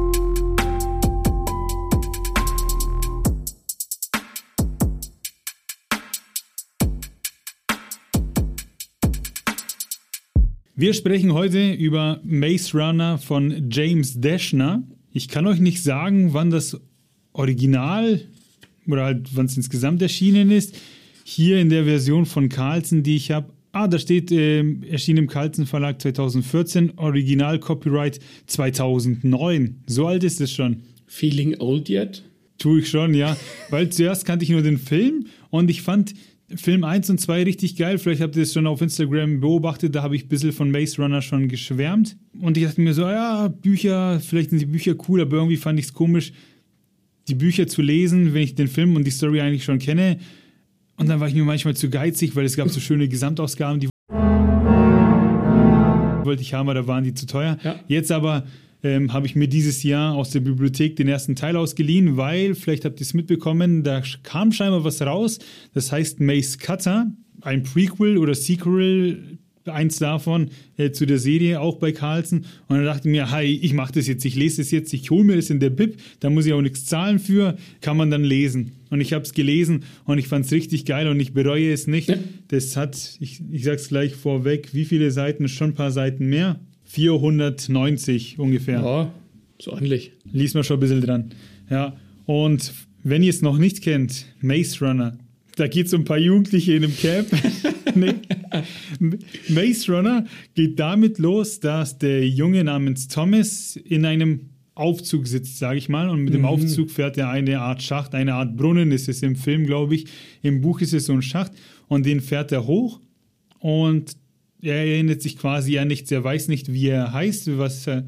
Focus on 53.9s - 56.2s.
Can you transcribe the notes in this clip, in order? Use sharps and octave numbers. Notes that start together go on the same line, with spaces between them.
D#2 B2 G#3 A3
A2 D#3 E3 F#3 A3 A#3
C#2 B2 D#3 E3 A3